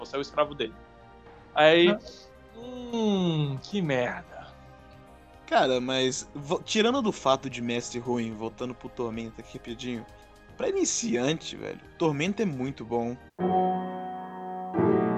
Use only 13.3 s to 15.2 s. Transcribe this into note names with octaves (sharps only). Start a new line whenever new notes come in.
F#2 F#3 B3 F#4
B2 F#3 A3 E4 G4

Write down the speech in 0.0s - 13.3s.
Você é o escravo dele. Aí, hum, que merda. Cara, mas tirando do fato de mestre ruim, voltando pro Tormenta aqui rapidinho, pra iniciante, velho, Tormenta é muito bom.